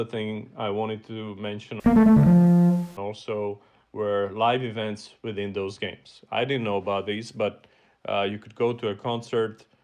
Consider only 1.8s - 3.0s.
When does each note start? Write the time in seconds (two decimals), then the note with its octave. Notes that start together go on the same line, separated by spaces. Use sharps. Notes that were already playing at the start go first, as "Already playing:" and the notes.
1.86 A#3
1.96 A3
2.06 A3
2.16 D3
2.26 F3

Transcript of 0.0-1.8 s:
thing I wanted to mention